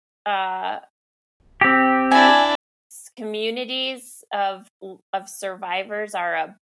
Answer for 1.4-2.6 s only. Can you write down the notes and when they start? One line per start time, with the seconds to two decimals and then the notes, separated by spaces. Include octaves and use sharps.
1.61 C4 G4
2.11 D4 E4 G#5